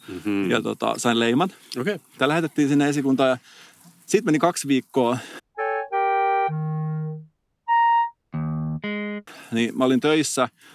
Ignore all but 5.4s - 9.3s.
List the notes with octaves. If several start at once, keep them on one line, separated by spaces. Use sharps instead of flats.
A4 C#5 G5 G#5
G4 A#4 G5
D#3
A#5
D#2
G#3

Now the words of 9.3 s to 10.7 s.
Niin mä olin töissä,